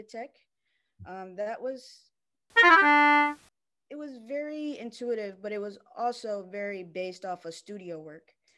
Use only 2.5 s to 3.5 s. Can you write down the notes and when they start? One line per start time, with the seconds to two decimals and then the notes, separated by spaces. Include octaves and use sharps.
2.57 A#4
2.63 F4
2.70 E4
2.76 G4
2.83 D4